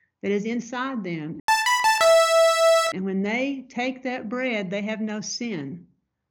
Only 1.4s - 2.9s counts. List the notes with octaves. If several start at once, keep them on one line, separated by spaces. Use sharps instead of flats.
A5
B5
A5
E5